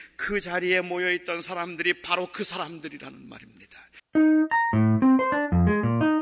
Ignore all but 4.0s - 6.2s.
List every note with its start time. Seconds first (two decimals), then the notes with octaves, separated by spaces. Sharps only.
4.15 D#4
4.51 A#5
4.73 A2
5.02 C4
5.19 C5
5.32 D4
5.52 F2
5.67 G#3
5.83 A#2
6.01 D#4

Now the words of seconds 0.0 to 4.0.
그 자리에 모여있던 사람들이 바로 그 사람들이라는 말입니다.